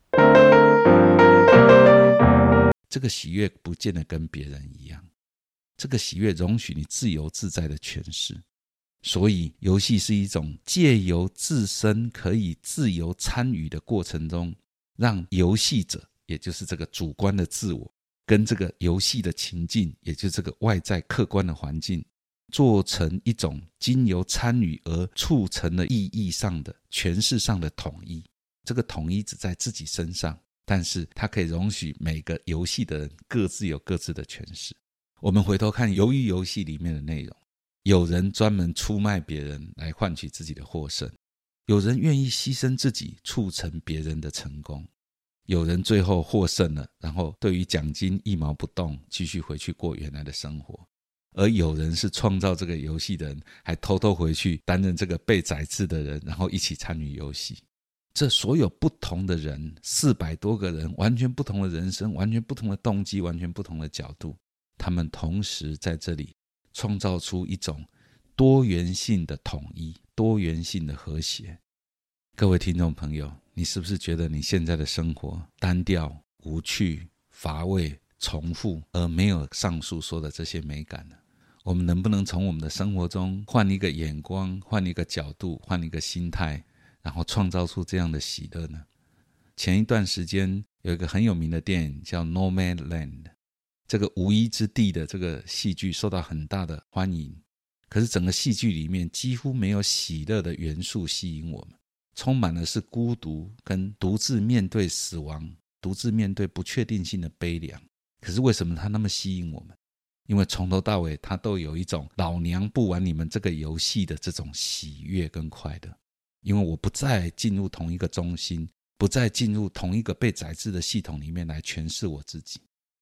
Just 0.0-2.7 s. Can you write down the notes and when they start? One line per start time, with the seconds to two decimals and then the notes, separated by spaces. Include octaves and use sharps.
0.14 C5
0.17 D3 A3 C4 A#4
0.35 C5
0.52 A#4
0.85 G2 F3 C4
1.19 A#4
1.48 C5
1.52 C3 G3 A#3 A#4
1.69 C5
1.86 D5
2.19 E2 C3 G3 A#3
2.52 A#4